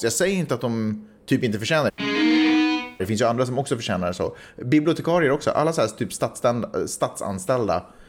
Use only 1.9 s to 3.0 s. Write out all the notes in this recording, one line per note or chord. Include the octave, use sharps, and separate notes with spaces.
G#3 C#4
A#3 D#4
B3
A#3
B3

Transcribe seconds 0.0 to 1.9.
Jag säger inte att de typ inte förtjänar det.